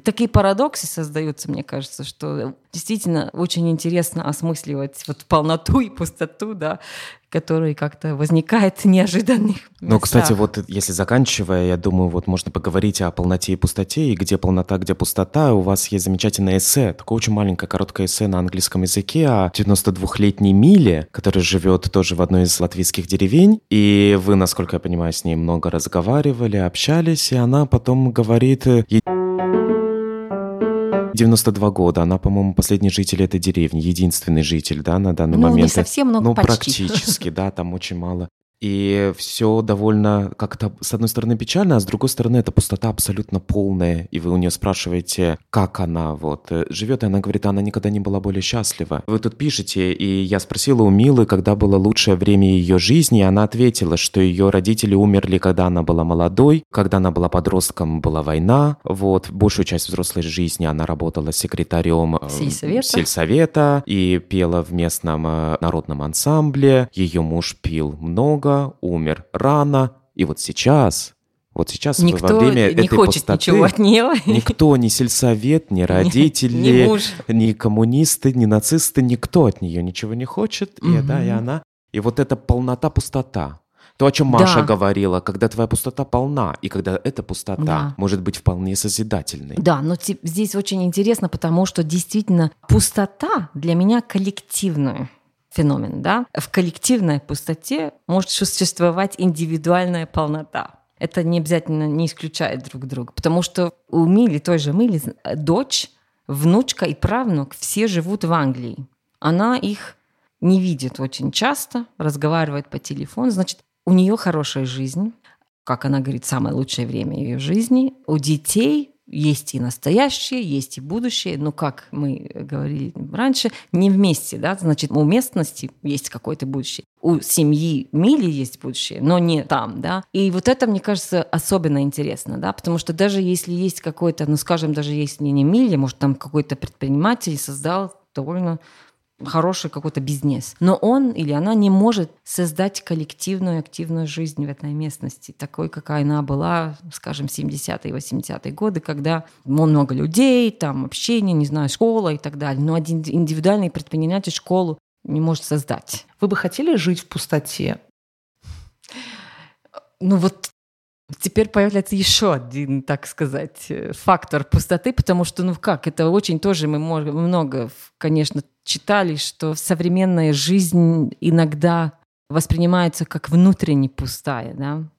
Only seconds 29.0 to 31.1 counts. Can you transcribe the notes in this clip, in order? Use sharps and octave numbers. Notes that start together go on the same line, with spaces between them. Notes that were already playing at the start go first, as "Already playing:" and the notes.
F#3
F#3
A3
A3
G3
A3
G3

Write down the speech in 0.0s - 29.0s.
Такие парадоксы создаются, мне кажется, что действительно очень интересно осмысливать вот полноту и пустоту, да, которые как-то возникает неожиданных Ну, кстати, вот если заканчивая, я думаю, вот можно поговорить о полноте и пустоте, и где полнота, где пустота. У вас есть замечательное эссе, такое очень маленькое, короткое эссе на английском языке о 92-летней Миле, которая живет тоже в одной из латвийских деревень. И вы, насколько я понимаю, с ней много разговаривали, общались, и она потом говорит, ей